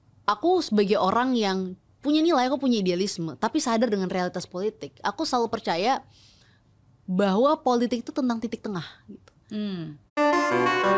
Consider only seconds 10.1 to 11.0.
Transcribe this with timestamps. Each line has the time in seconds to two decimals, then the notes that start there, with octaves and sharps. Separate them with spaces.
10.17 D4
10.33 F4
10.51 B2
10.66 F#4
10.83 G3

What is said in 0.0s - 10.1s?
aku sebagai orang yang punya nilai, aku punya idealisme, tapi sadar dengan realitas politik. Aku selalu percaya bahwa politik itu tentang titik tengah gitu. Hmm.